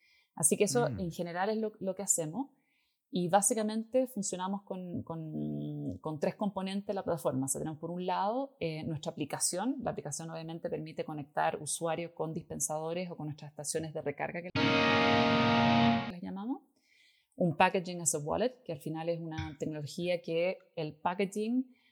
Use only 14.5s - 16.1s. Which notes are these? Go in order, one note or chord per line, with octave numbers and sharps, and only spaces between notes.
A#3 C#4 D#4 A#4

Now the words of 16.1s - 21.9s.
las llamamos. Un packaging as a wallet, que al final es una tecnología que el packaging